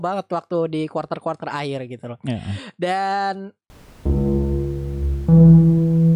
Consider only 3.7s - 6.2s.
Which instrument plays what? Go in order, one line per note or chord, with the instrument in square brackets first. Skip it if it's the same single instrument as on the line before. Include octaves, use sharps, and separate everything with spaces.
[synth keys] C#2
E3